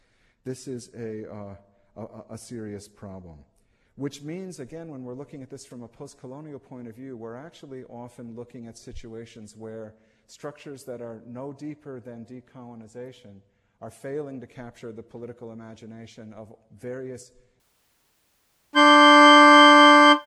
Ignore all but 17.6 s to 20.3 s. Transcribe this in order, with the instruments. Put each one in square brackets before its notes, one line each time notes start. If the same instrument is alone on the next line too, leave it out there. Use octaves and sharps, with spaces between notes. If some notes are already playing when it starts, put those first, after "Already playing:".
[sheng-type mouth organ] D4 C6 G6